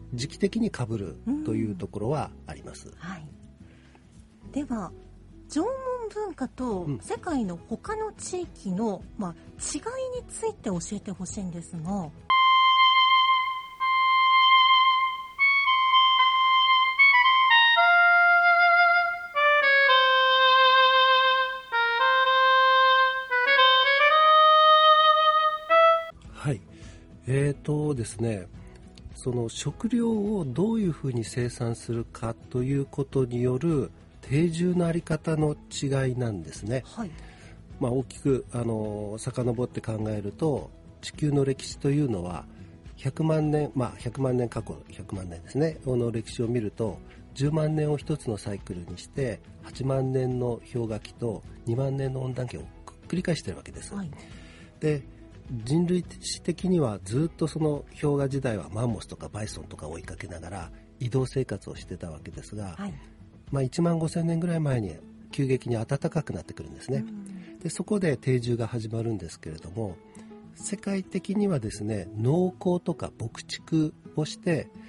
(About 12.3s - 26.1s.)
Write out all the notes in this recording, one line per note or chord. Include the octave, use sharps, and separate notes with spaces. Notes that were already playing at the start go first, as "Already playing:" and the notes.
Already playing: C6
C6
C#6
C6
C6
C6
C#6
B5
C6
A#5
F5
D5
C#5
C5
A#4
C5
C5
B4
C#5
C5
C#5
D5
D#5
E5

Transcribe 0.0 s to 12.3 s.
時期的に被るというところはあります。はい、では縄文文化とうん世界の他の地域の、まあ、違いについて教えてほしいんですが、